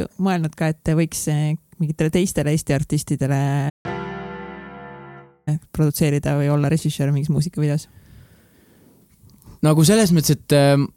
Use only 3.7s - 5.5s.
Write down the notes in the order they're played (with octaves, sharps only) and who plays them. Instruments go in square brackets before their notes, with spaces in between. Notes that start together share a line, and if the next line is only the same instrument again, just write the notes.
[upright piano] C#2 F3 G3